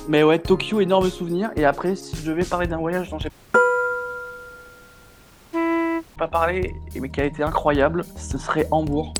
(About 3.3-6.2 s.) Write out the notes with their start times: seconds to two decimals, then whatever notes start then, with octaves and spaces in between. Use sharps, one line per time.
3.54 B4 F6
5.53 E4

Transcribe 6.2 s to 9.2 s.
pas parlé mais qui a été incroyable, ce serait Hambourg.